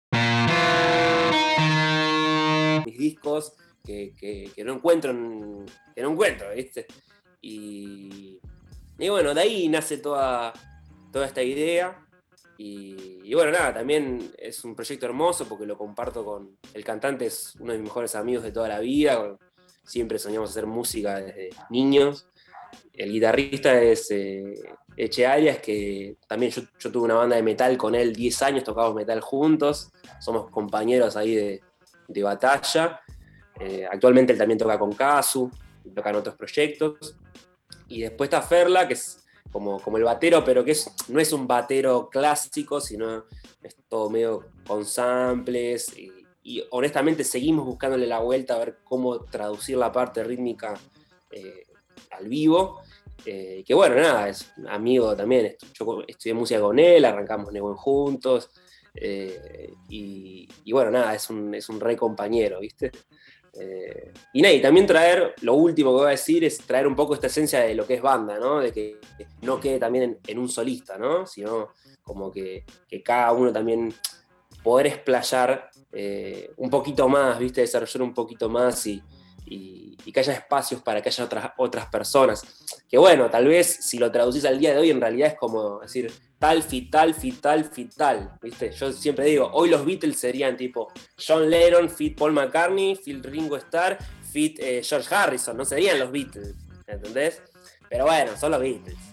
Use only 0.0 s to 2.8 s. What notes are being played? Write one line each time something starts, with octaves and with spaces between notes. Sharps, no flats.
A#2
E3 F4
D#4
D#3